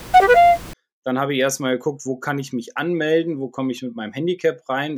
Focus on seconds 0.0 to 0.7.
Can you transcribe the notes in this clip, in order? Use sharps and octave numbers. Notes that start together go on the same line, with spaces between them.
F#5
G4
B4
F5